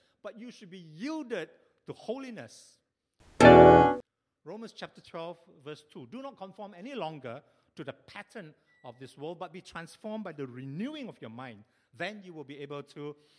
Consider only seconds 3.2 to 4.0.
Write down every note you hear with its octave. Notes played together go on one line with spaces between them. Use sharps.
E2 B2 C#4 D4 F#4 A4 D5